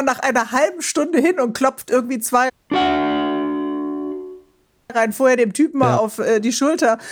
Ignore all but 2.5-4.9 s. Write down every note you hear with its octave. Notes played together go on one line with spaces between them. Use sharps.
D4 F#4 F#5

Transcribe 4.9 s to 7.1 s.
rein vorher dem Typen mal auf äh, die Schulter